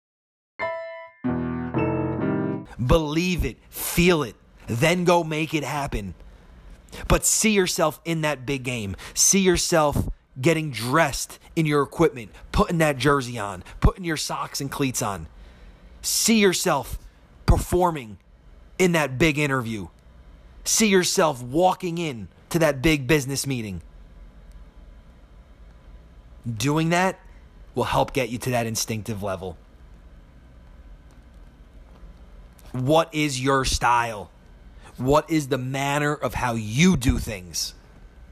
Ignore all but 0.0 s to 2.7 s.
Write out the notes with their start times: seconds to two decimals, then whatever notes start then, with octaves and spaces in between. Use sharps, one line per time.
0.59 E5 B5 A6 C7
1.24 E2 B2
1.74 F1 E3 D#4 A4 E7
2.18 A2 C3 D#3 G3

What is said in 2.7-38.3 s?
believe it, feel it, then go make it happen. But see yourself in that big game. See yourself getting dressed in your equipment, putting that jersey on, putting your socks and cleats on. See yourself performing in that big interview. See yourself walking in to that big business meeting. Doing that will help get you to that instinctive level. What is your style? What is the manner of how you do things?